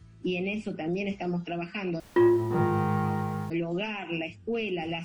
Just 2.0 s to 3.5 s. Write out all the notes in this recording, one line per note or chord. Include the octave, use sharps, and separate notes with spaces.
A2 F4
G#2 D#3